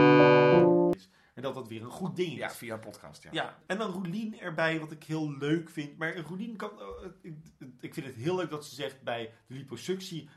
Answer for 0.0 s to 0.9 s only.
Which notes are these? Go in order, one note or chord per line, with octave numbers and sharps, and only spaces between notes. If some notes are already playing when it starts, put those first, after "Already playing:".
Already playing: B2 D3
D4
F3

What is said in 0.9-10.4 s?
is. En dat dat weer een goed ding is. Ja, via een podcast, ja. Ja, en dan Roelien erbij, wat ik heel leuk vind. Maar Roelien kan... eh, ik, ik vind het heel leuk dat ze zegt bij de liposuctie...